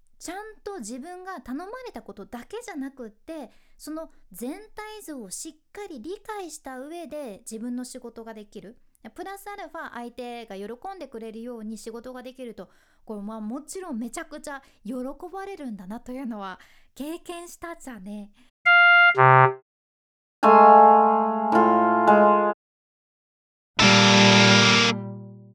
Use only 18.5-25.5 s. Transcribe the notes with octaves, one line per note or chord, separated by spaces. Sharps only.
F5
C3
G#3 A3 F5 G#5
A2 F4
G#3
A#2 G3 A#3 A4